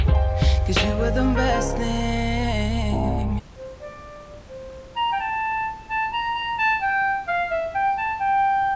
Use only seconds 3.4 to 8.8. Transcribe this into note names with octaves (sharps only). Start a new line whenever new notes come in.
C5
D5
C5
A#5
G5
A5
A5
A#5
A#5
A5
G5
F5
E5
G5
A5
G5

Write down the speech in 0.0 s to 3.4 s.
Cause you were the best thing.